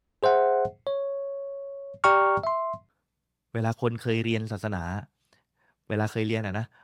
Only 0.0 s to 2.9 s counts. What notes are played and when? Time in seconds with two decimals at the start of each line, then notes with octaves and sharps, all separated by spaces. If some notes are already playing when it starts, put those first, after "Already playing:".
0.23 G#4 C5 E5 F#5
0.87 C#5
2.04 G4 D5 G5 A#5 C#6 F6
2.44 E5 C6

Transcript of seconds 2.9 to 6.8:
เวลาคนเคยเรียนศาสนาเวลาเคยเรียนอะนะ